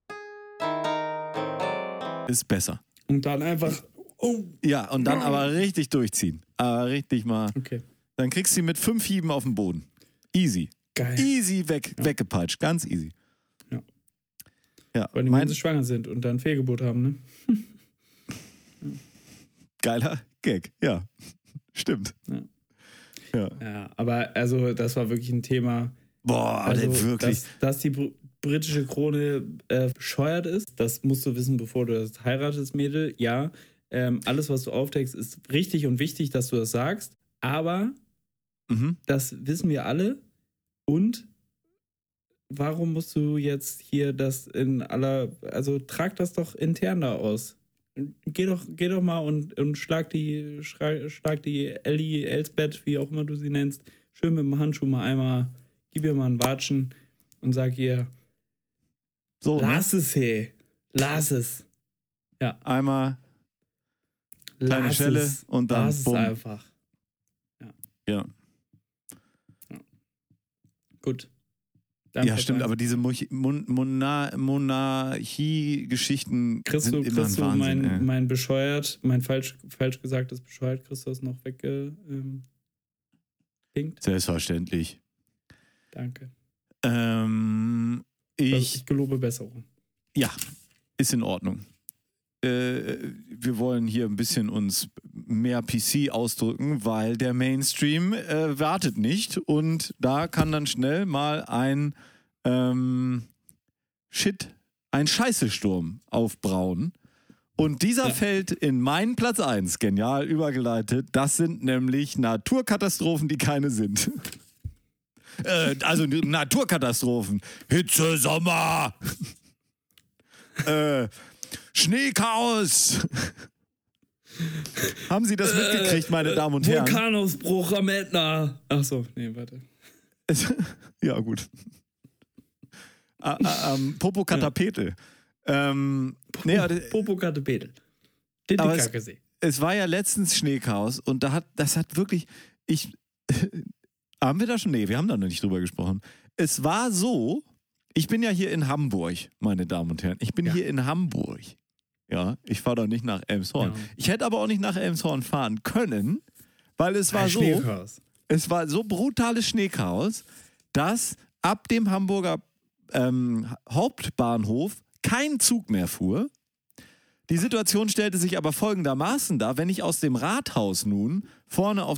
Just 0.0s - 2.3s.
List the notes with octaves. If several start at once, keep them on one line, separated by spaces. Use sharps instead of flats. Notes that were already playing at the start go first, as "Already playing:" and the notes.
G#4
D#3 E4 E5
D#4 A#4
A2 D#3 C4
F#3 G#3 D5
E3 C4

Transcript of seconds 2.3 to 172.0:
ist besser. Und dann einfach. Oh, Ja, und dann aber richtig durchziehen. Aber richtig mal. okay. Dann kriegst du sie mit fünf Hieben auf den Boden. Easy. Geil. Easy weg, weggepeitscht. Ganz easy. Ja. Ja, Weil die mein sie schwanger sind und dann Fehlgeburt haben, ne? geiler Gag. Ja, stimmt. Ja. Ja. Ja, aber also das war wirklich ein Thema. Boah, Also, wirklich. Dass, dass die br- britische Krone äh, bescheuert ist, das musst du wissen, bevor du das heiratest, Mädel. Ja, ähm, alles, was du aufdeckst, ist richtig und wichtig, dass du das sagst. Aber Mhm. das wissen wir alle. Und warum musst du jetzt hier das in aller, also trag das doch intern da aus. Geh doch, geh doch mal und, und schlag die, schlag, schlag die Ellie, Elsbeth, wie auch immer du sie nennst, schön mit dem Handschuh mal einmal, gib ihr mal einen Watschen und sag ihr, So, ne? lass es, hey, lass es. einmal Kleine lass Schelle es. und dann lass bumm. es einfach. ja. Gut. Dein Ja, stimmt, eins. aber diese Mon Mona Monarchie-Geschichten sind immer kriegst ein Wahnsinn. mein, mein bescheuert, mein falsch, falsch gesagtes bescheuert, das noch wegge, ähm? Selbstverständlich. Danke. Ähm, Also ich, ich gelobe Besserung. ja, ist in Ordnung. Äh, wir wollen hier ein bisschen uns mehr PC ausdrücken, weil der Mainstream äh, wartet nicht und da kann dann schnell mal ein ähm, Shit, ein Scheißesturm aufbrauen. Und dieser Ja. fällt in meinen Platz 1, genial übergeleitet. Das sind nämlich Naturkatastrophen, die keine sind. äh, also Naturkatastrophen. Hitze, Sommer. äh, Schneechaos. Haben Sie das mitgekriegt, meine Damen und Herren? Vulkanausbruch am Ätna. Ach so, nee, warte. Ja, gut. Ah, ah, ähm, Popocatépetl. Ähm, nee, aber Popocatépetl. Aber es- Titicacasee. es war ja letztens Schneechaos und da hat, das hat wirklich, ich, haben wir da schon, nee, wir haben da noch nicht drüber gesprochen. Es war so, ich bin ja hier in Hamburg, meine Damen und Herren. Ich bin Ja. hier in Hamburg. Ja, ich fahre doch nicht nach Elmshorn. Ja. Ich hätte aber auch nicht nach Elmshorn fahren können, weil es war Ein so, Schneechaos. es war so brutales Schneechaos, dass ab dem Hamburger ähm, Hauptbahnhof kein Zug mehr fuhr. Die Situation stellte sich aber folgendermaßen dar, wenn ich aus dem Rathaus nun vorne auf